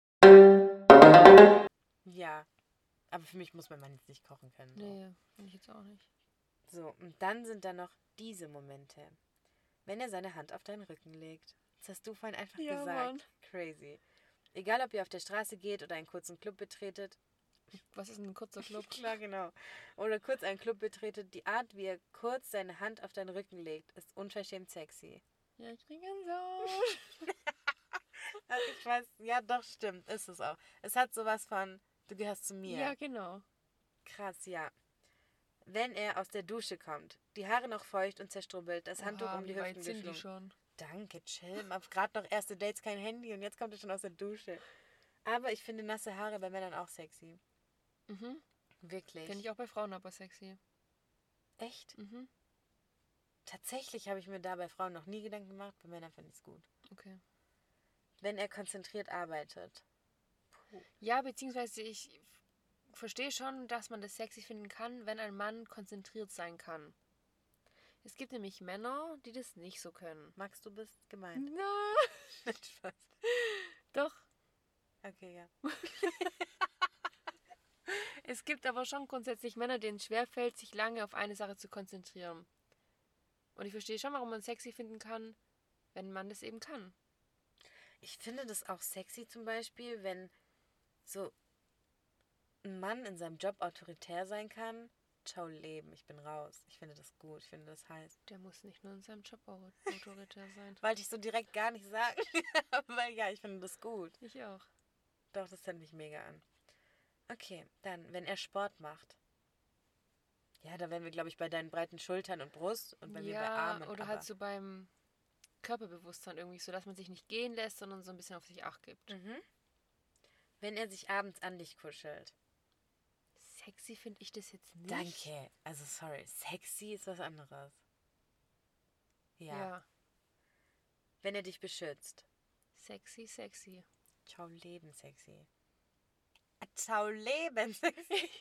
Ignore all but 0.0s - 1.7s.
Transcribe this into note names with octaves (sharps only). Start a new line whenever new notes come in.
G3
C#3
D#3
F3
G3
G#3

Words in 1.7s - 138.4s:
Ja. Aber für mich muss mein Mann jetzt nicht kochen können. So. Nee, finde ich jetzt auch nicht. So, und dann sind da noch diese Momente. Wenn er seine Hand auf deinen Rücken legt. Das hast du vorhin einfach Ja, gesagt. Mann. Crazy. Egal, ob ihr auf der Straße geht oder einen kurzen Club betretet. Was ist ein kurzer Club? Klar, genau. Oder kurz einen Club betretet. Die Art, wie er kurz seine Hand auf deinen Rücken legt, ist unverschämt sexy. ja, ich kriege so. Also ich weiß, ja, doch, stimmt. Ist es auch. Es hat sowas von, du gehörst zu mir. Ja, genau. Krass, ja. Wenn er aus der Dusche kommt, die Haare noch feucht und zerstrubbelt, das Handtuch Oha, um die wie weit Hüften sind die schon? Danke, chill. Gerade noch erste Dates kein Handy und jetzt kommt er schon aus der Dusche. Aber ich finde nasse Haare bei Männern auch sexy. Mhm. Wirklich. Finde ich auch bei Frauen aber sexy. Echt? Mhm. Tatsächlich habe ich mir da bei Frauen noch nie Gedanken gemacht. Bei Männern finde ich es gut. Okay. Wenn er konzentriert arbeitet. Ja, beziehungsweise ich verstehe schon, dass man das sexy finden kann, wenn ein Mann konzentriert sein kann. Es gibt nämlich Männer, die das nicht so können. Magst du bist gemeint? Na, Spaß. doch. Okay, ja. Es gibt aber schon grundsätzlich Männer, denen es schwerfällt, sich lange auf eine Sache zu konzentrieren. Und ich verstehe schon, warum man sexy finden kann, wenn man das eben kann. Ich finde das auch sexy zum Beispiel, wenn so ein Mann in seinem Job autoritär sein kann. Ciao Leben, ich bin raus. Ich finde das gut, ich finde das heiß. Der muss nicht nur in seinem Job au- autoritär sein. Wollte ich so direkt gar nicht sagen. Aber ja, ich finde das gut. Ich auch. Doch, das fände ich mega an. Okay, dann, wenn er Sport macht. Ja, da wären wir, glaube ich, bei deinen breiten Schultern und Brust und bei mir bei ja, Armen. oder halt so beim Körperbewusstsein irgendwie so, dass man sich nicht gehen lässt, sondern so ein bisschen auf sich Acht gibt. Wenn er sich abends an dich kuschelt. Sexy finde ich das jetzt nicht. Danke. Also, sorry, sexy ist was anderes. Ja. Ja. Wenn er dich beschützt. Sexy, sexy. Ciao Leben, sexy. Ah, Ciao Leben, sexy.